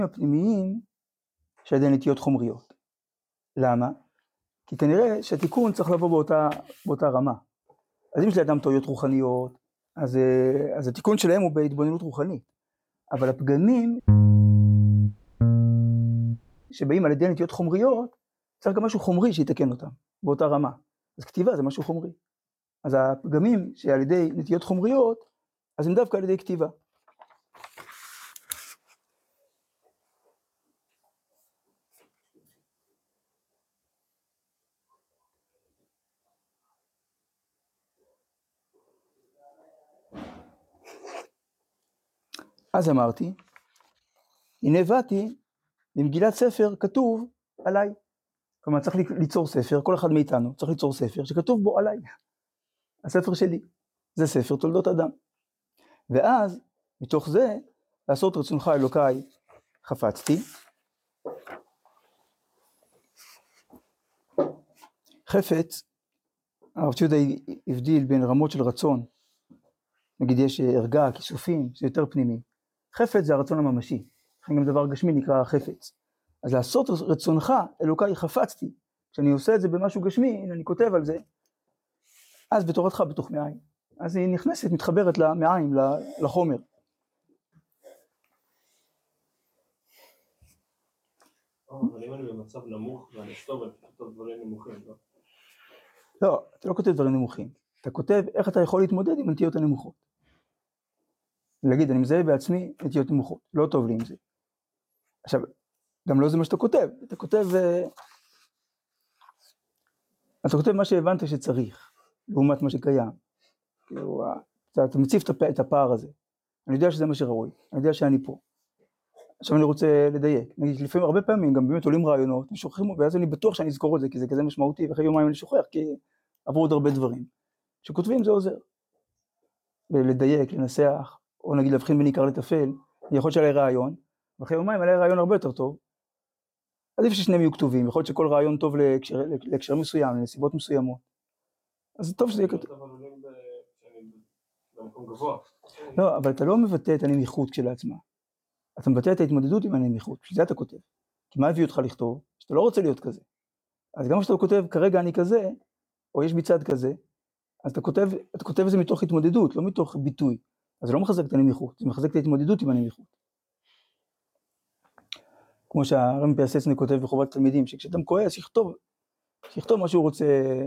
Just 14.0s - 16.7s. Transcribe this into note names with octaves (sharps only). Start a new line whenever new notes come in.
G#2
A#2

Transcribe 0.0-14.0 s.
הפנימיים של ידי נטיות חומריות. למה? כי כנראה שהתיקון צריך לבוא באותה, באותה רמה. אז אם יש לאדם טעויות רוחניות, אז, אז התיקון שלהם הוא בהתבוננות רוחנית. אבל הפגמים